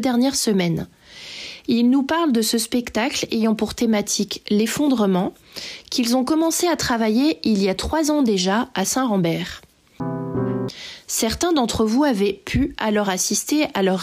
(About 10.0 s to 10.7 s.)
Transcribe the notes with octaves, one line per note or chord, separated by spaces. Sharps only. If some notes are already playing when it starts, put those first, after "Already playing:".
Already playing: C3 E3 B3
B2 G3 C4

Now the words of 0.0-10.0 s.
dernières semaines. Ils nous parlent de ce spectacle ayant pour thématique l'effondrement, qu'ils ont commencé à travailler il y a trois ans déjà à Saint-Rambert.